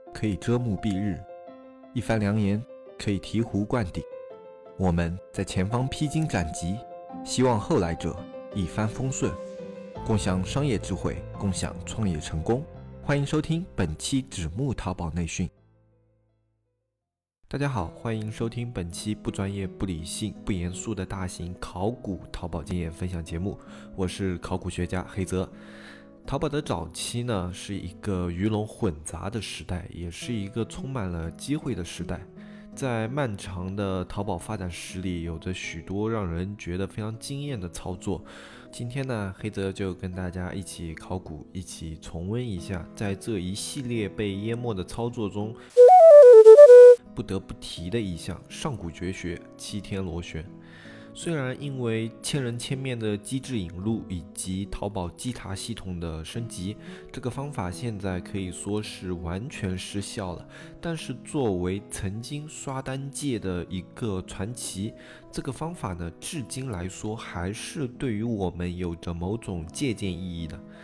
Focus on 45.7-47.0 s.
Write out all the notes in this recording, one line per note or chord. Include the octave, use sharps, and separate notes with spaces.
B4
F#5
E5
D5
B4
A4
A4
D5
B4